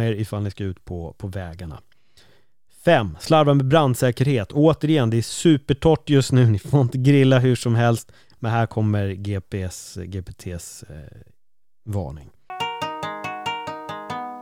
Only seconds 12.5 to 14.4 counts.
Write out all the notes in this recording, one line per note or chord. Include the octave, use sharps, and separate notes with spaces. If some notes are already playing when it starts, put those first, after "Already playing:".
Already playing: F#4
A#4
D#4
G#3
F#4
A#4
D#4
G#3
B3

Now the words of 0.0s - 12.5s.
er ifall ni ska ut på, på vägarna. 5. Slarva med brandsäkerhet. Återigen, det är supertorrt just nu. Ni får inte grilla hur som helst. Men här kommer GPS, GPTs eh, varning.